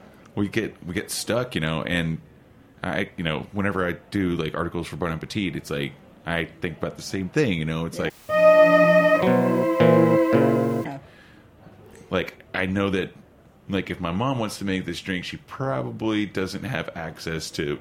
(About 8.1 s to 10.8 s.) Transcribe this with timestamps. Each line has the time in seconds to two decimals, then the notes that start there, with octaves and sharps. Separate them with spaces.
8.33 F3 D4 D#5
9.22 B2 F#3 E4 C5
9.80 A#2 E3
10.33 A#2 C#3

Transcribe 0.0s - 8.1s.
we get we get stuck, you know. And I, you know, whenever I do like articles for Bon Appetit, it's like I think about the same thing. You know, it's Yeah.